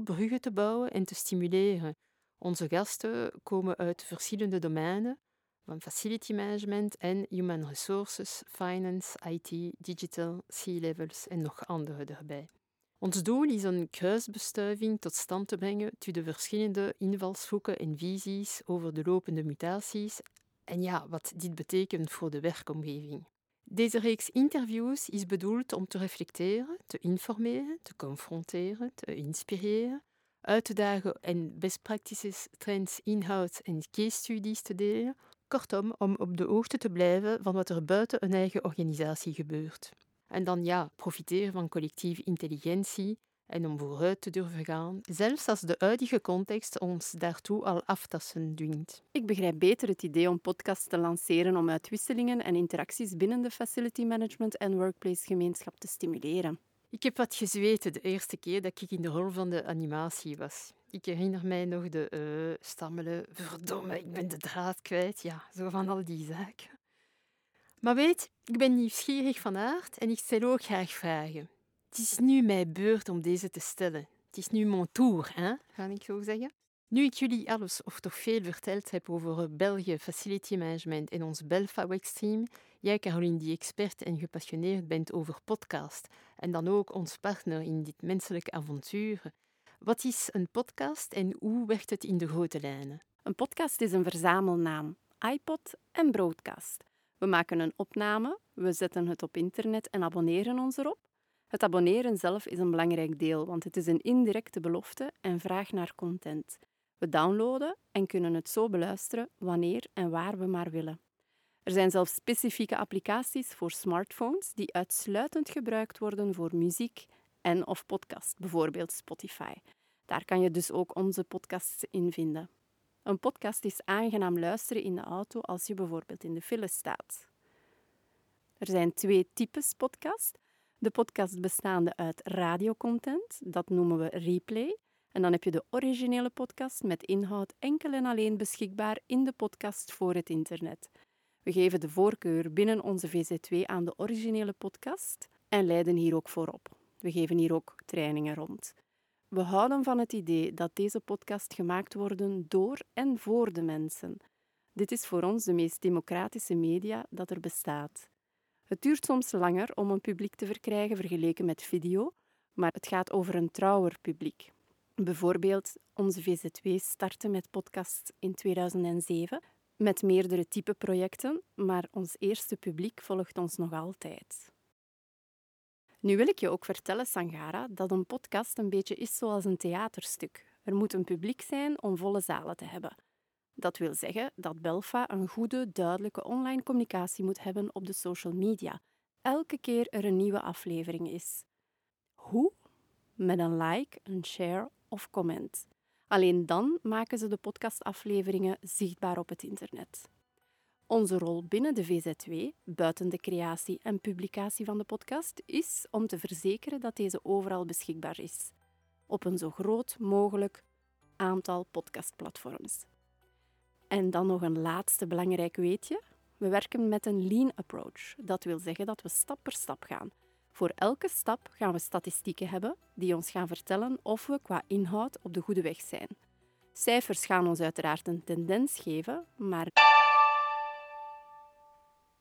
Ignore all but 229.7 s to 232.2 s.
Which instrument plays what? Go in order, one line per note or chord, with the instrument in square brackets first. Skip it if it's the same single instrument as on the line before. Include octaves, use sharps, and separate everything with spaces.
[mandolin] D5 A5 D6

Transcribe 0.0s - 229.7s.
bruggen te bouwen en te stimuleren. Onze gasten komen uit verschillende domeinen, van facility management en human resources, finance, IT, digital, C-levels en nog andere erbij. Ons doel is een kruisbestuiving tot stand te brengen tussen de verschillende invalshoeken en visies over de lopende mutaties en ja, wat dit betekent voor de werkomgeving. Deze reeks interviews is bedoeld om te reflecteren, te informeren, te confronteren, te inspireren, uit te dagen en best practices, trends, inhoud en case studies te delen, kortom om op de hoogte te blijven van wat er buiten een eigen organisatie gebeurt. En dan ja, profiteren van collectieve intelligentie en om vooruit te durven gaan, zelfs als de huidige context ons daartoe al aftassen dwingt. Ik begrijp beter het idee om podcasts te lanceren om uitwisselingen en interacties binnen de facility management en workplace gemeenschap te stimuleren. Ik heb wat gezweten de eerste keer dat ik in de rol van de animatie was. Ik herinner mij nog de uh, stammelen, verdomme, ik ben de draad kwijt. Ja, zo van al die zaken. Maar weet, ik ben nieuwsgierig van aard en ik stel ook graag vragen. Het is nu mijn beurt om deze te stellen. Het is nu mijn tour, hè, ga ik zo zeggen. Nu ik jullie alles of toch veel verteld heb over België Facility Management en ons Belfawex team, jij Caroline die expert en gepassioneerd bent over podcast en dan ook ons partner in dit menselijke avontuur, wat is een podcast en hoe werkt het in de grote lijnen? Een podcast is een verzamelnaam, iPod en broadcast. We maken een opname, we zetten het op internet en abonneren ons erop. Het abonneren zelf is een belangrijk deel, want het is een indirecte belofte en vraag naar content. We downloaden en kunnen het zo beluisteren wanneer en waar we maar willen. Er zijn zelfs specifieke applicaties voor smartphones die uitsluitend gebruikt worden voor muziek en of podcast, bijvoorbeeld Spotify. Daar kan je dus ook onze podcasts in vinden. Een podcast is aangenaam luisteren in de auto als je bijvoorbeeld in de file staat. Er zijn twee types podcast. De podcast bestaande uit radiocontent, dat noemen we replay. En dan heb je de originele podcast met inhoud enkel en alleen beschikbaar in de podcast voor het internet. We geven de voorkeur binnen onze VZ2 aan de originele podcast en leiden hier ook voorop. We geven hier ook trainingen rond. We houden van het idee dat deze podcast gemaakt worden door en voor de mensen. Dit is voor ons de meest democratische media dat er bestaat. Het duurt soms langer om een publiek te verkrijgen vergeleken met video, maar het gaat over een trouwer publiek. Bijvoorbeeld, onze VZ2 startte met podcasts in 2007 met meerdere type projecten, maar ons eerste publiek volgt ons nog altijd. Nu wil ik je ook vertellen, Sangara, dat een podcast een beetje is zoals een theaterstuk. Er moet een publiek zijn om volle zalen te hebben. Dat wil zeggen dat Belfa een goede, duidelijke online communicatie moet hebben op de social media, elke keer er een nieuwe aflevering is. Hoe? Met een like, een share of comment. Alleen dan maken ze de podcastafleveringen zichtbaar op het internet. Onze rol binnen de VZ2, buiten de creatie en publicatie van de podcast, is om te verzekeren dat deze overal beschikbaar is, op een zo groot mogelijk aantal podcastplatforms. En dan nog een laatste belangrijk weetje. We werken met een lean approach. Dat wil zeggen dat we stap per stap gaan. Voor elke stap gaan we statistieken hebben die ons gaan vertellen of we qua inhoud op de goede weg zijn. Cijfers gaan ons uiteraard een tendens geven, maar